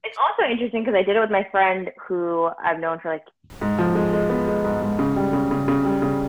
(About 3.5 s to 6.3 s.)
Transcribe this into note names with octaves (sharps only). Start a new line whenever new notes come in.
G#2
F3
G#3
G#3
B3
G#3
G#2
G#2
C#3
G3
C#3
C#3
C#3
G3
C#3